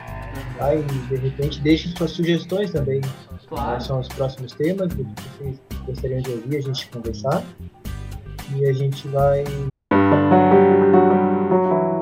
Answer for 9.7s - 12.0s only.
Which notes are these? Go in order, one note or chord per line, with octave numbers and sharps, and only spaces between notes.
G2 G3
D3 D4
F#3 F#4
G3 G4
F#4
G4
F#3 F#4
G3 G4
F#3 F#4
F#4
E3 E4